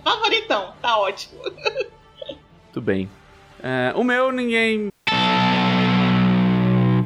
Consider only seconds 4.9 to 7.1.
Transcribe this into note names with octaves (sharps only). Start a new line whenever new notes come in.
B1 A4